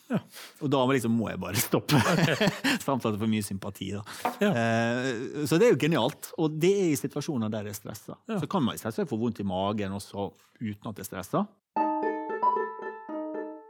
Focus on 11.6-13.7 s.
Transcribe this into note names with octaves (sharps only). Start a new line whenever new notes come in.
D#4 A5
A4
A4
B5
A4
A4
D#4
A4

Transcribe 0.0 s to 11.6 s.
Ja. Og da liksom må jeg bare stoppe. Samt at jeg får mye sympati. da. Ja. Eh, så det er jo genialt. Og det er i situasjoner der jeg er stressa. Ja. Så kan man selvsagt få vondt i magen også uten at jeg er stressa.